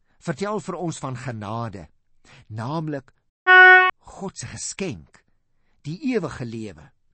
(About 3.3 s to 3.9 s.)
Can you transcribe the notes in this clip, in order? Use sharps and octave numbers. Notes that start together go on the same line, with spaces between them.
F#4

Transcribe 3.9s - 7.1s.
God se geskenk, die ewige lewe.